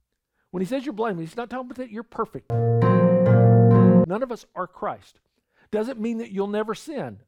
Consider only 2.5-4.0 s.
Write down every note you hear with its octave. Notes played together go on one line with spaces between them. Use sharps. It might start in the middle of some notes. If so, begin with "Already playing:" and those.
Already playing: A#2
F#3 C4
A#2
F#3 C4